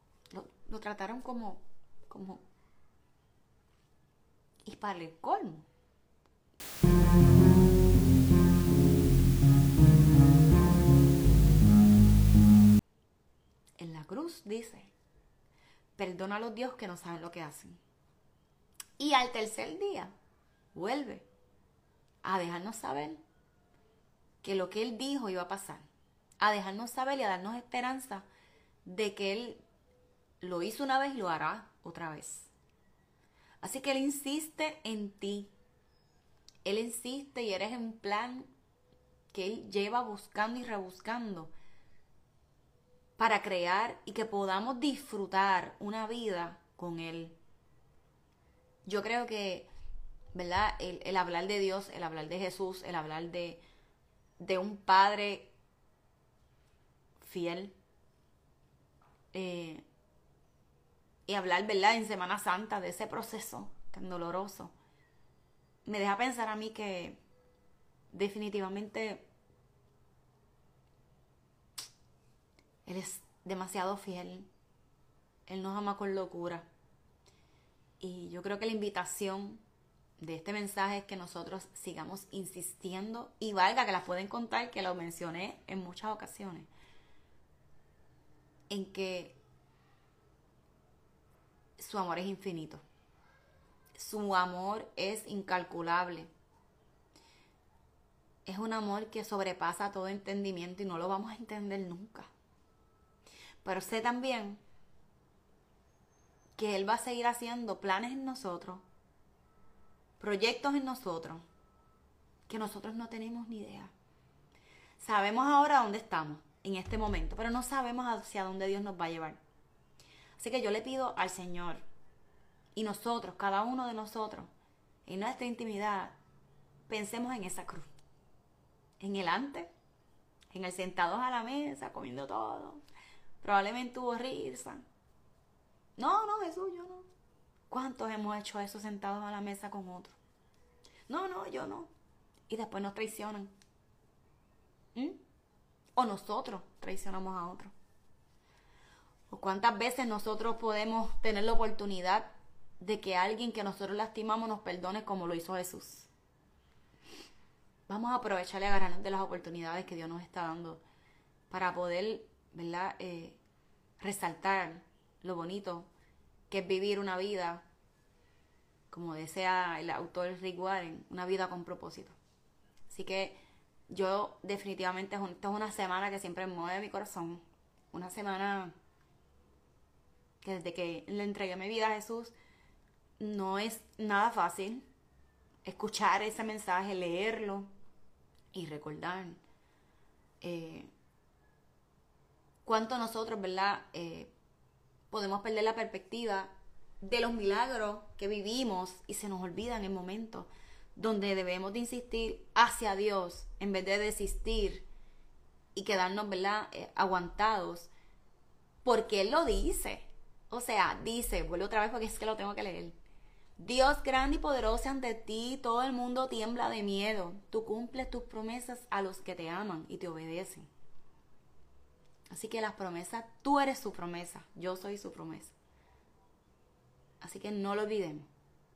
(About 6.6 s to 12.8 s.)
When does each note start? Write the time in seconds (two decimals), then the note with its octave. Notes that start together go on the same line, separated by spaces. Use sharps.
6.83 F#1 F3
7.02 F3
7.20 F2 C3
7.38 F#3
7.57 F#1
7.94 F2 C3
8.31 F1 F3
8.67 F2 C#3
9.04 F1
9.41 F2 C#3
9.78 C#2 D#3
10.02 D#3
10.14 C#3
10.27 D#3
10.51 C#2 F3
10.88 C#3
11.24 G#1
11.61 G#2
11.98 G#1
12.35 G#2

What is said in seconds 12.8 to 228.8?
en la cruz dice, perdona a los dios que no saben lo que hacen. Y al tercer día, vuelve a dejarnos saber que lo que Él dijo iba a pasar. A dejarnos saber y a darnos esperanza de que Él lo hizo una vez y lo hará otra vez. Así que Él insiste en ti. Él insiste y eres en plan que Él lleva buscando y rebuscando para crear y que podamos disfrutar una vida con Él. Yo creo que, ¿verdad? El, hablar de Dios, el hablar de Jesús, el hablar de, de un Padre fiel, eh, y hablar, ¿verdad? En Semana Santa de ese proceso tan doloroso, me deja pensar a mí que definitivamente Él es demasiado fiel. Él nos ama con locura. Y yo creo que la invitación de este mensaje es que nosotros sigamos insistiendo y valga que las pueden contar, que lo mencioné en muchas ocasiones, en que su amor es infinito. Su amor es incalculable es un amor que sobrepasa todo entendimiento y no lo vamos a entender nunca. Pero sé también que Él va a seguir haciendo planes en nosotros, proyectos en nosotros, que nosotros no tenemos ni idea. Sabemos ahora dónde estamos en este momento, pero no sabemos hacia dónde Dios nos va a llevar. Así que yo le pido al Señor y nosotros, cada uno de nosotros, en nuestra intimidad, pensemos en esa cruz en el antes, en el sentados a la mesa, comiendo todo. Probablemente hubo risa. No, no, Jesús, yo no. ¿Cuántos hemos hecho eso sentados a la mesa con otros? No, no, yo no. Y después nos traicionan. ¿Mm? O nosotros traicionamos a otros. O cuántas veces nosotros podemos tener la oportunidad de que alguien que nosotros lastimamos nos perdone como lo hizo Jesús. Vamos a aprovechar y agarrarnos de las oportunidades que Dios nos está dando para poder, ¿verdad? Eh, resaltar lo bonito que es vivir una vida, como desea el autor Rick Warren, una vida con propósito. Así que yo definitivamente, esta es una semana que siempre mueve mi corazón. Una semana que desde que le entregué mi vida a Jesús, no es nada fácil escuchar ese mensaje, leerlo y recordar eh, cuánto nosotros, ¿verdad? Eh, podemos perder la perspectiva de los milagros que vivimos y se nos olvida en el momento donde debemos de insistir hacia Dios en vez de desistir y quedarnos, ¿verdad? Eh, aguantados porque Él lo dice. O sea, dice, vuelvo otra vez porque es que lo tengo que leer. Dios grande y poderoso ante ti, todo el mundo tiembla de miedo. Tú cumples tus promesas a los que te aman y te obedecen. Así que las promesas, tú eres su promesa, yo soy su promesa. Así que no lo olvidemos.